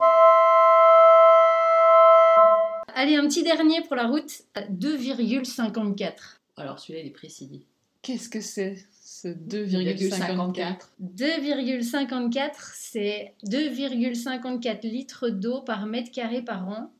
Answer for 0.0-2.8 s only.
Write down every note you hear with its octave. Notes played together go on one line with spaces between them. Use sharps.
E5 C6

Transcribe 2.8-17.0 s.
Allez, un petit dernier pour la route 2,54. Alors celui-là, il est précis. Qu'est-ce que c'est ce 2,54 2,54, c'est 2,54 litres d'eau par mètre carré par an